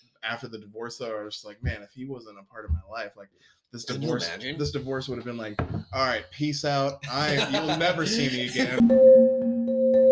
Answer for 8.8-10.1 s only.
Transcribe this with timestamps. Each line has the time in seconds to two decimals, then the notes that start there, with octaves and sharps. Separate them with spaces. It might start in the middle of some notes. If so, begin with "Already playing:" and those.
Already playing: A#3
8.90 C5
9.15 A#3
9.42 A#3
9.68 C5
9.94 C5